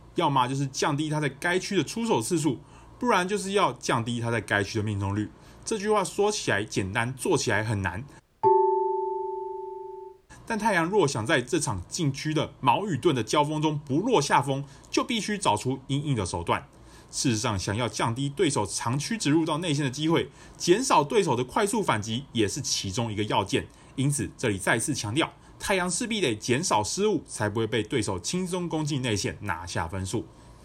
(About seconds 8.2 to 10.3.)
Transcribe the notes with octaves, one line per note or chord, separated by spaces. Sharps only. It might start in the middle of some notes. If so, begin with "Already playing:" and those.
F#4 G4 A5